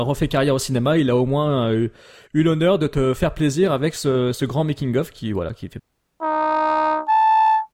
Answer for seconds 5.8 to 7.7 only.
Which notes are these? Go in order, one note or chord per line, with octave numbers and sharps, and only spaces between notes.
D#4
A5